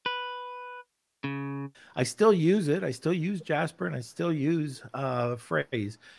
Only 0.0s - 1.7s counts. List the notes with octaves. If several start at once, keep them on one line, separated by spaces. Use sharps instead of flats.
B4
C#3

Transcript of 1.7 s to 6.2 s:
I still use it. I still use Jasper, and I still use uh, Frase.